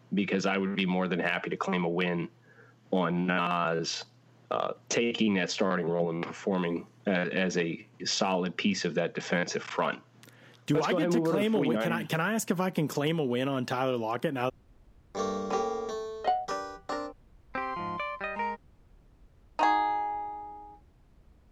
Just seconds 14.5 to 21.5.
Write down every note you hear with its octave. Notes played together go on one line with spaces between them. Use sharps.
G2 A3 A#3
A2 A#3 C#4 G4
A3
D#5 F5 F#5
D4 G4 A#4 B4
C4 D4 A#4
C4 G4 C6
G#2 F3
D5
G3 D#5
G#3 A#4 A#5
D#4 F#4 G#4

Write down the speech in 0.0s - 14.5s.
because I would be more than happy to claim a win on Naz uh, taking that starting role and performing as, as a solid piece of that defensive front. Do Let's I get to and move over claim a win? Can I can I ask if I can claim a win on Tyler Lockett now